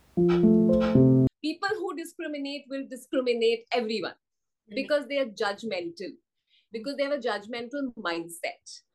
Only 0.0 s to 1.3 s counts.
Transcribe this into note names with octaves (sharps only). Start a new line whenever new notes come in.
F3
A3
C5
C3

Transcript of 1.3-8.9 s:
people who discriminate will discriminate everyone mm-hmm. because they are judgmental because they have a judgmental mindset